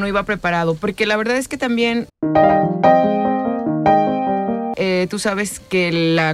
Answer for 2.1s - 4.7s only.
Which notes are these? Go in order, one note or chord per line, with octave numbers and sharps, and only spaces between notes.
D#3
D#5 G5
G3 F5
D#5 G5
F3
C4 D#5 G5
G#3
C4
A#3
D#3
G#3 D#5 G5
C4
G3
A#3